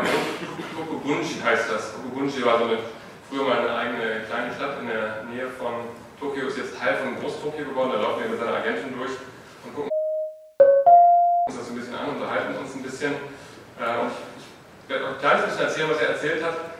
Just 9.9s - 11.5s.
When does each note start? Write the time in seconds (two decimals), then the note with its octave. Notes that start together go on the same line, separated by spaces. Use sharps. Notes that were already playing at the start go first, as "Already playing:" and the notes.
Already playing: D#5
10.60 C#5
10.86 F5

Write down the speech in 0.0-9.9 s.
wohnt. Kokubunji heißt das. Kokubunji war so eine, früher mal eine eigene kleine Stadt in der Nähe von Tokio, ist jetzt Teil von Groß-Tokio geworden. Da laufen wir mit seiner Agentin durch und gucken